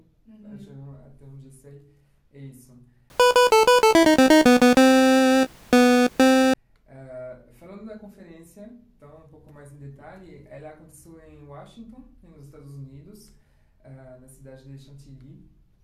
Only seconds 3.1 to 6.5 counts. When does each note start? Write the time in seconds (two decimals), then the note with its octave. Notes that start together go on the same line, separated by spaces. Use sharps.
3.20 B4
3.36 B4
3.52 A4
3.67 B4
3.83 A4
3.95 E4
4.06 D#4
4.18 C4
4.30 D#4
4.46 B3
4.61 B3
4.77 C4
5.73 B3
6.20 C4